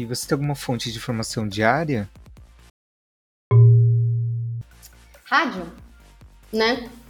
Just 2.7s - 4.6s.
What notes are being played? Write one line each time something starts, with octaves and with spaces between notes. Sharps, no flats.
A#2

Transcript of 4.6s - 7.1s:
Rádio, né?